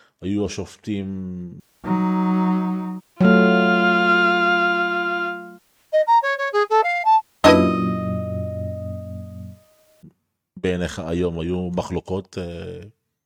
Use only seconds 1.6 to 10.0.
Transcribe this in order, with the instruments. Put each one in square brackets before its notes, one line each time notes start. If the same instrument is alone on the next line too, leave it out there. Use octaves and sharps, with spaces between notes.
[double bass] F#3 D#4
[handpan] F#3 A3 [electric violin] F4 F5
[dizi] D#5
A#5
C#5
C#5
G#4
A4
F5
A5
[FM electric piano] F#2 A#2 [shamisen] D4 E4 B4 [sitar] D#5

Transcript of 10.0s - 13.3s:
בעיניך היום היו מחלוקות אה,